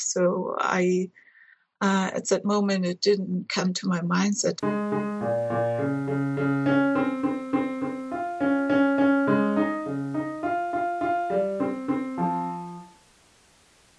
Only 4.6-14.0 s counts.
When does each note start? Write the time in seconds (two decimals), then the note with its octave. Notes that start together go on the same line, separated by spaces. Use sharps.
4.63 G#3
4.92 G#3
5.21 A#2
5.50 A#2
5.78 C#3
6.07 C#3
6.37 C#3
6.66 C#4
6.95 C4
7.23 C4
7.53 C4
7.82 C4
8.11 F4
8.40 C#4
8.70 C#4
8.98 C#4
9.27 G#3
9.56 D#4
9.86 C#3
10.14 D#4
10.43 F4
10.73 F4
11.01 F4
11.30 G3
11.60 C4
11.88 C4
12.18 F3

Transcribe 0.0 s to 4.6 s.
So I, uh, at that moment, it didn't come to my mind that